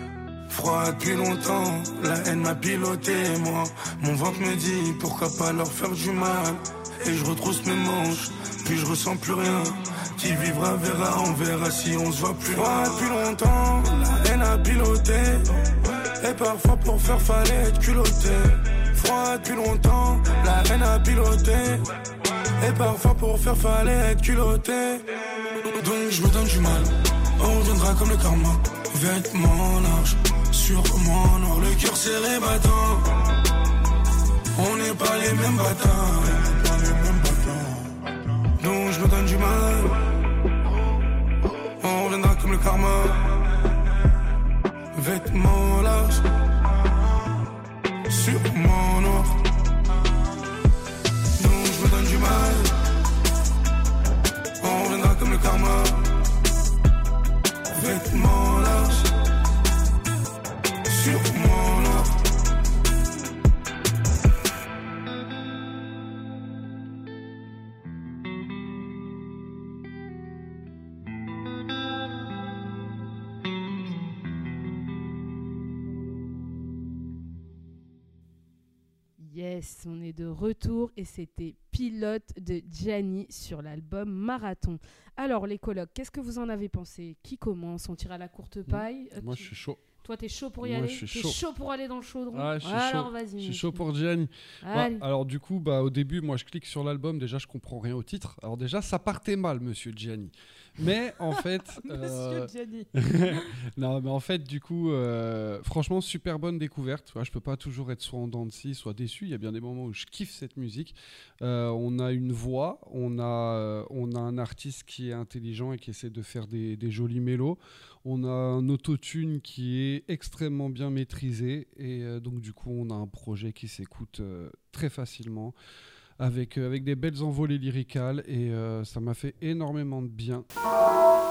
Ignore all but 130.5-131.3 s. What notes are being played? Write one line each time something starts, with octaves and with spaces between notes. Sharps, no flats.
A#4
A3
G4
F#3
E4